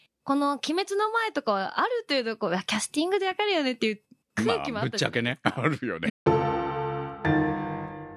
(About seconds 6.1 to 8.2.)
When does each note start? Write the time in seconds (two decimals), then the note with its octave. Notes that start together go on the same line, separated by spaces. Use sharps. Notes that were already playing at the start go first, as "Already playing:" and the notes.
6.26 C#2 A4
7.24 G1 D#3 A6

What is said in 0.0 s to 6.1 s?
この鬼滅の前とかはある程度こう、キャスティングでわかるよねっていう空気もまあ、あったじゃんぶっちゃけね、 あるよね。